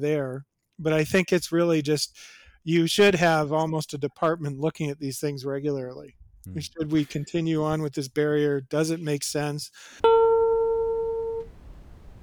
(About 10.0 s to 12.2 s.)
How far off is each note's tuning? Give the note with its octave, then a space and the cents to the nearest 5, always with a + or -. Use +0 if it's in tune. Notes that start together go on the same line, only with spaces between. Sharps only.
A#4 -45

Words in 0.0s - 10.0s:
there. But I think it's really just you should have almost a department looking at these things regularly. Mm. Should we continue on with this barrier? Does it make sense?